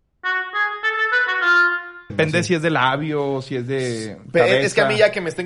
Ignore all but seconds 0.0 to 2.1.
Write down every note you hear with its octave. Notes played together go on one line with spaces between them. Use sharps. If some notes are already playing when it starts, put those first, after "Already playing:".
F#4
G#4
A4
A4
B4
F#4
F4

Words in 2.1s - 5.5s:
Depende sí. si es de labio, si es de Es que a mí ya que me estén